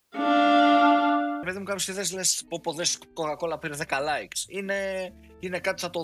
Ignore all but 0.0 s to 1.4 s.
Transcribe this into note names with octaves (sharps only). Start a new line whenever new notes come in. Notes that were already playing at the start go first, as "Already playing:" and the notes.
D4 F5